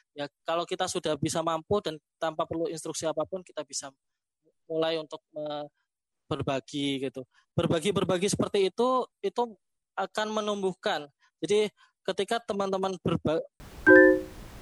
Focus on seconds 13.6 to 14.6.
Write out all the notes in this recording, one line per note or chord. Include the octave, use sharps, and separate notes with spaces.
D#4 F#4 C5 G6
A6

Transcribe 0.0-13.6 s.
Ya kalau kita sudah bisa mampu dan tanpa perlu instruksi apa pun kita bisa mulai untuk berbagi gitu. Berbagi berbagi seperti itu itu akan menumbuhkan. Jadi ketika teman-teman berba,